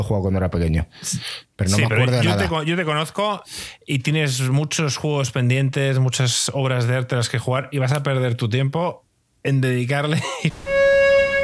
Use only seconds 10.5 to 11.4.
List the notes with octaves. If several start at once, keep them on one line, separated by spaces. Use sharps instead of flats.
C#5